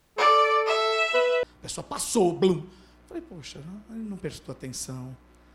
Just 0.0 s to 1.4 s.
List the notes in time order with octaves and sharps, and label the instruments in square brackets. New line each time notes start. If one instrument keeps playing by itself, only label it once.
[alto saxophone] A4 [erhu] D5
[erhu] E5
[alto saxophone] B4